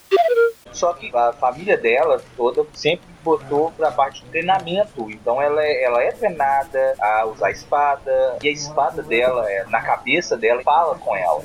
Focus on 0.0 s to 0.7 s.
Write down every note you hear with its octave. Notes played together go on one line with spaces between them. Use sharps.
G4
F5
E5
B4
A#4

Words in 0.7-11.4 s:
Só que a família dela toda sempre botou pra parte do treinamento. Então ela é, ela é treinada a usar espada e a espada dela, é, na cabeça dela, fala com ela.